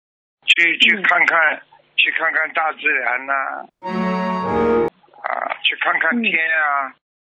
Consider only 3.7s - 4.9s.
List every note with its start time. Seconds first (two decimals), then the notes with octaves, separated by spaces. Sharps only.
3.84 F#3 A3 C#5 A#5
4.43 D#2 A#2 G#4 A#4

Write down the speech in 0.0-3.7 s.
去去嗯看看，去看看大自然呐、